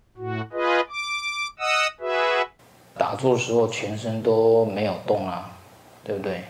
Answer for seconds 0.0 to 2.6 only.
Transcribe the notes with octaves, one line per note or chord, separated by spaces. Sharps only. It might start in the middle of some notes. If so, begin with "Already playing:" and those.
A2 F#4
F4 G#4 B4 D#5
D6
D#5 F#5 D#6 E6
F#4 G#4 B4 E5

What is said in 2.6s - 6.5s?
打坐的时候，全身都没有动啊，对不对？